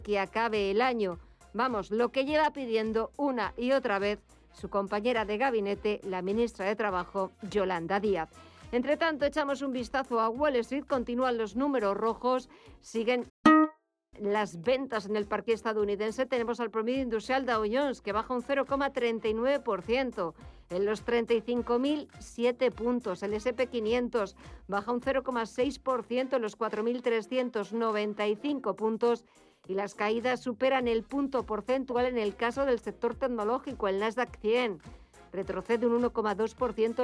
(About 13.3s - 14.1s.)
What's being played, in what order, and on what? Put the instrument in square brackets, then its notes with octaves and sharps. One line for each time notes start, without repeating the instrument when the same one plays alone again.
[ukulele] D#4